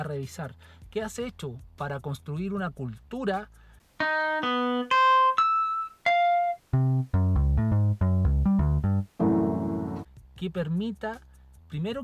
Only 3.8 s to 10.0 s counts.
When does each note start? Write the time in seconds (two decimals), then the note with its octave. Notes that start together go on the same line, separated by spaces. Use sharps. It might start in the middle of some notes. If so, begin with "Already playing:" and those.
4.00 D#4
4.43 B3
4.91 C5
5.38 E6
6.06 F5
6.73 C3
7.14 F#2
7.36 C#2
7.57 A2
7.72 G#2
8.01 F#2
8.25 C#2
8.45 G3
8.59 D2
8.84 G2
9.19 C2 F#2 A2 E3 A3